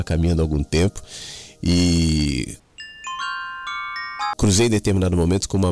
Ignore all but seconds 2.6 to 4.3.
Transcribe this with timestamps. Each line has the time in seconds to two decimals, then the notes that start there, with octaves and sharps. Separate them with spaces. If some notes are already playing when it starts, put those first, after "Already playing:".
2.78 A6 F7
3.04 C6 D#7
3.19 C#6 F6 G6 F7
3.67 D6 F6 C#7
3.96 A#6
4.19 G#5 C6 D#6 E6 G#6